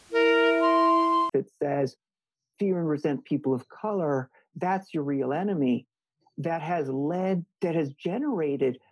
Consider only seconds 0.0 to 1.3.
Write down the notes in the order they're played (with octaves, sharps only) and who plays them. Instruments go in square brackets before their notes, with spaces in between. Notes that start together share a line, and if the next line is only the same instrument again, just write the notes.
[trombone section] E4 [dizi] A#4
[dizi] C6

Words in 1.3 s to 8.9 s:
that says fear and resent people of color. That's your real enemy. That has led, that has generated